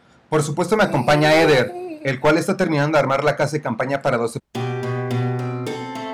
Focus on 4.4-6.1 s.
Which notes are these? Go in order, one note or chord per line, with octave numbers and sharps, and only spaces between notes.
B2 G4
B2
B2
C4
C4 A4
A3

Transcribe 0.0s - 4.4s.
Por supuesto me acompaña Eder, el cual está terminando de armar la casa de campaña para 12